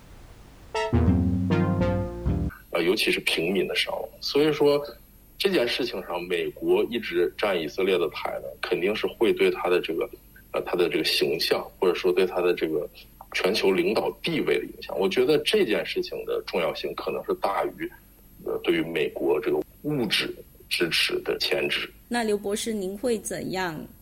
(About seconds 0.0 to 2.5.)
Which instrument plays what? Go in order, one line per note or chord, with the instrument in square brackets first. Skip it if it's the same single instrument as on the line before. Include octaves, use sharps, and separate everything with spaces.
[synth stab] A4 E5 A#5
E2 A#2
[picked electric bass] G2 F#3 C4
[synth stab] D#3 F3 F4
A#1 F3
[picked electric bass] B1 E2 G2